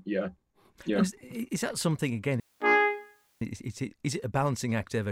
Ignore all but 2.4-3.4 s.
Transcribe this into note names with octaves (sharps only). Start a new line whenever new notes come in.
A#3 D4 F4 G#4